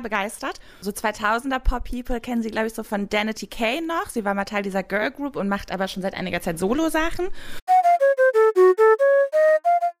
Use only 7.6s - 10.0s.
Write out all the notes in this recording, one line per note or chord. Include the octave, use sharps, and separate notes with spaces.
F#5
F5
C#5
C5
A4
F#4
A4
C#5
D#5
F5
F5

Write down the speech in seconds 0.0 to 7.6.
begeistert. So 2000er Pop People kennen sie, glaube ich, so von Danity Kane noch. Sie war mal Teil dieser Girl Group und macht aber schon seit einiger Zeit Solo-Sachen.